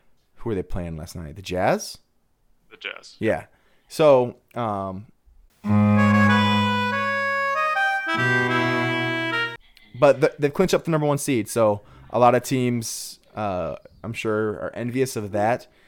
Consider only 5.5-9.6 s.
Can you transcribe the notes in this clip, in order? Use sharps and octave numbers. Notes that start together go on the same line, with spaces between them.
G#2
C#5
C#5
B4
C#5
D#5
G5
E4
B2 G4
E4
A#4